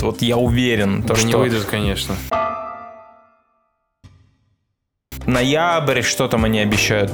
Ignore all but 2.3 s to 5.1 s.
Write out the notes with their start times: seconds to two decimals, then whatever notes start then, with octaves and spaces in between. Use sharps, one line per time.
2.31 E5 F5 A5 D6 D#6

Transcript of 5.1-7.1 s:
Ноябрь, что там они обещают.